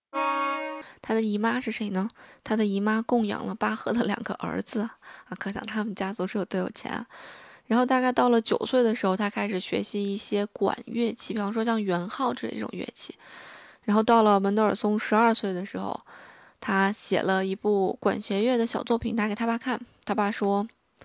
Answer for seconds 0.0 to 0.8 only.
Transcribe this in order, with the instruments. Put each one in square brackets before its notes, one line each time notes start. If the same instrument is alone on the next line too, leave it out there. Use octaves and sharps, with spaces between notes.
[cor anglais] C#4 [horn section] D#4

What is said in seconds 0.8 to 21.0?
他的姨妈是谁呢？他的姨妈供养了巴赫的两个儿子啊，可想他们家族是有多有钱啊。然后大概到了九岁的时候，他开始学习一些管乐器，比方说像圆号之类这种乐器。然后到了门德尔松十二岁的时候，他写了一部管弦乐的小作品，拿给他爸看。他爸说